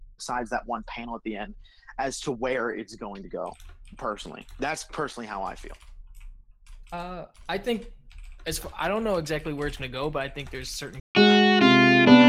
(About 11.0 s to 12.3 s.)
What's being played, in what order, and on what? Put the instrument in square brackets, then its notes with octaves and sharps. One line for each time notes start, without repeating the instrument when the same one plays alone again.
[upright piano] G#3 [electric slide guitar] F#4
[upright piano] C3 [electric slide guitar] F4
[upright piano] B3 [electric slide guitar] D4